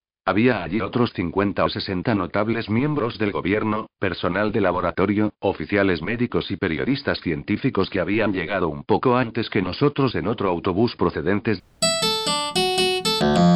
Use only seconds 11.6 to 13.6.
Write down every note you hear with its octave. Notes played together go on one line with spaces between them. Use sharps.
E5
A4
D4
F#4
F#4
A4
D2
F2